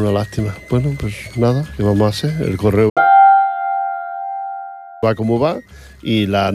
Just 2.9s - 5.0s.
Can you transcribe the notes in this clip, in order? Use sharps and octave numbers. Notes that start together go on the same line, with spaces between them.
F5 G5